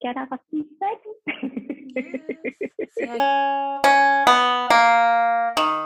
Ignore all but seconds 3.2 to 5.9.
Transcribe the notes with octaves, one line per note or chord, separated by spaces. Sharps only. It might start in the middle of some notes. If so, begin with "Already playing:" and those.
Already playing: C#4
C#4
B3
A#3
D#3